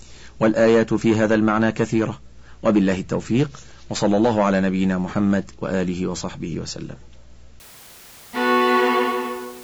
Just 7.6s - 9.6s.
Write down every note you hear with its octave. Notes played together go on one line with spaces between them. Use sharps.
B3 F#4 A4 B4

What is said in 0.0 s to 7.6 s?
والآيات في هذا المعنى كثيرة. وبالله التوفيق. وصلى الله على نبينا محمد وآله وصحبه وسلم.